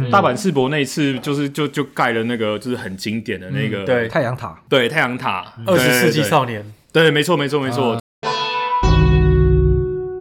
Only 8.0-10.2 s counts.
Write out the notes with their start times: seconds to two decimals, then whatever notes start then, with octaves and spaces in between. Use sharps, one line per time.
8.23 A3 B3 B4
8.83 G1 C2 D#3 F#4